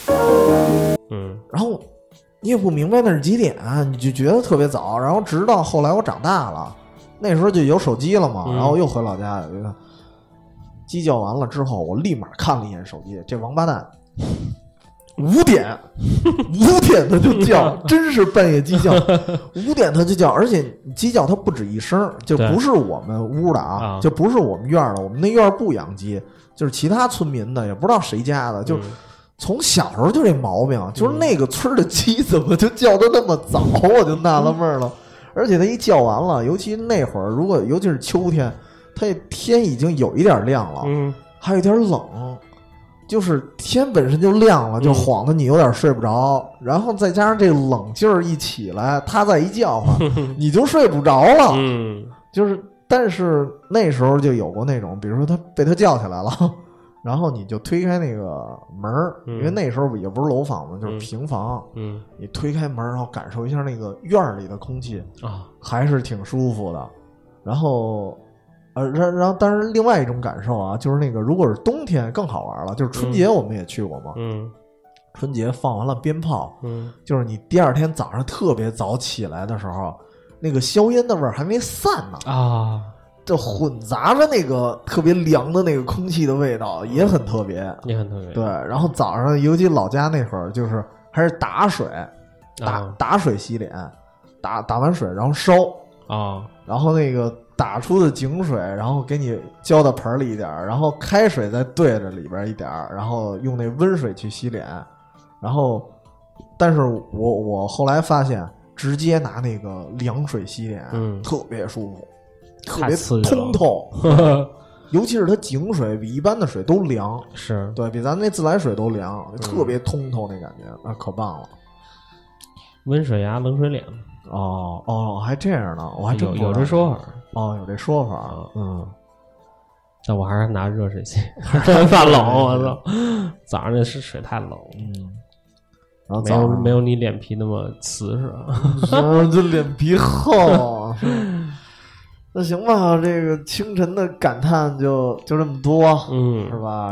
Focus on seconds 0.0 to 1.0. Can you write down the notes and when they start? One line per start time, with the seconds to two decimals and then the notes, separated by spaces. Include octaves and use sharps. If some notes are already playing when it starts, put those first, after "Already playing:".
0.08 D#2 C#5
0.18 A#4
0.28 D#3 G3 C5
0.37 C#5
0.48 D#2 D#5
0.67 D#3 G#3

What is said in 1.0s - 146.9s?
嗯然后你也不明白那是几点，你就觉得特别早。然后直到后来我长大了，那时候就有手机了嘛，嗯然后又回老家有一个鸡叫完了之后，我立马看了一眼手机，这王八蛋。五点，五点它就叫， 真是半夜鸡叫。五点它就叫，而且鸡叫它不止一声，就不是我们屋的啊啊，就不是我们院儿的，我们那院儿不养鸡，就是其他村民的，也不知道谁家的，就嗯从小时候就这毛病，就是那个村儿的鸡怎么就叫的那么早，我就纳了闷儿了。而且它一叫完了，尤其那会儿，如果尤其是秋天，它天已经有一点亮了，嗯。还有点冷，就是天本身就亮了，就嗯。晃得你有点睡不着，然后再加上这冷劲儿一起来，它再一叫唤，你就睡不着了。嗯。就是，但是那时候就有过那种，比如说他被他叫起来了，然后你就推开那个门儿，嗯因为那时候也不是楼房嘛，就是嗯。平房，嗯。你推开门，然后感受一下那个院儿里的空气，啊，还是挺舒服的。然后，呃，然然后，但是另外一种感受啊，就是那个如果是冬天更好玩了，就是春节我们也去过嘛，嗯。春节放完了鞭炮，嗯。就是你第二天早上特别早起来的时候，那个硝烟的味儿还没散呢。啊，就混杂着那个特别凉的那个空气的味道，也很特别。也很特别。对，然后早上尤其老家那会儿，就是还是打水，打、啊打水洗脸，打打完水然后烧，啊，然后那个打出的井水，然后给你浇到盆里一点儿，然后开水再兑着里边一点儿，然后用那温水去洗脸，然后，但是我我后来发现，直接拿那个凉水洗脸，嗯特别舒服，特别通透，尤其是它井水比一般的水都凉，是对比咱那自来水都凉，特别通透那感觉，那可棒了。温水牙冷水脸，哦哦，还这样呢，我还真有有这说法。哦，有这说法，嗯。但我还是拿热水器， 怕冷。我操，早上那是水太冷，嗯，然后没有没有你脸皮那么瓷实这脸皮厚。那行吧，这个清晨的感叹就就这么多，嗯是吧？